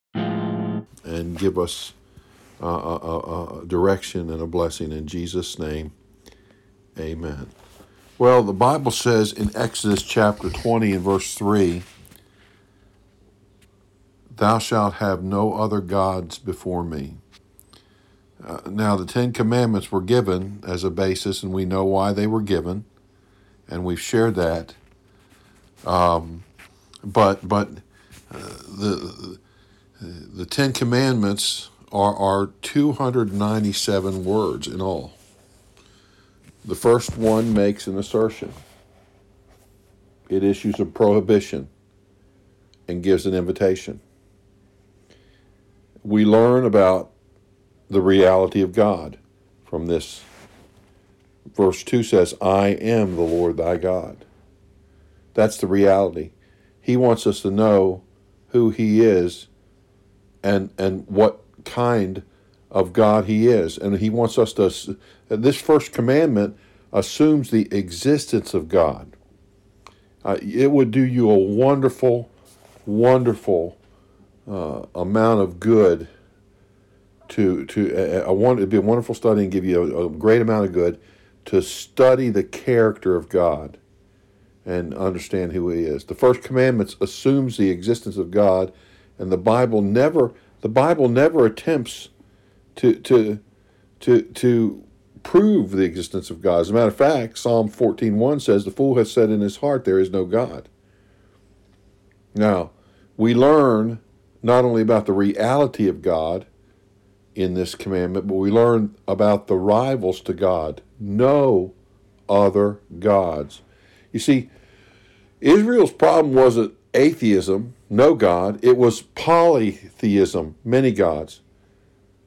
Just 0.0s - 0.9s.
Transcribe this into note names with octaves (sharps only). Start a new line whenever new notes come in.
A2 F3 G#3 F4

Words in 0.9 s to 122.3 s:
and give us uh, a, a, a direction and a blessing in Jesus' name. Amen. Well, the Bible says in Exodus chapter 20 and verse 3 Thou shalt have no other gods before me. Uh, now, the Ten Commandments were given as a basis, and we know why they were given, and we've shared that. Um, but but uh, the, the Ten Commandments are, are 297 words in all. The first one makes an assertion, it issues a prohibition and gives an invitation. We learn about the reality of God from this. Verse 2 says, I am the Lord thy God. That's the reality. He wants us to know who he is and and what kind of God he is. And he wants us to, this first commandment assumes the existence of God. Uh, it would do you a wonderful, wonderful uh, amount of good to, to uh, I want it'd be a wonderful study and give you a, a great amount of good to study the character of God and understand who he is. The first commandment assumes the existence of God and the Bible never the Bible never attempts to to to to prove the existence of God. As a matter of fact, Psalm 14:1 says, "The fool has said in his heart, there is no God." Now, we learn not only about the reality of God in this commandment, but we learn about the rivals to God. No other gods. You see, Israel's problem wasn't atheism, no God, it was polytheism, many gods.